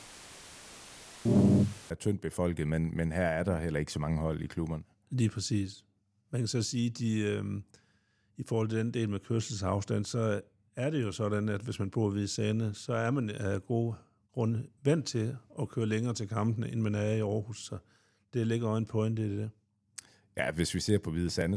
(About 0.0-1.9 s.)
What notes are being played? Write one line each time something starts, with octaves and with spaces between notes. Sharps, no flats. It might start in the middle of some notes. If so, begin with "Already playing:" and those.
G2 A#2 C#3 G3 G#3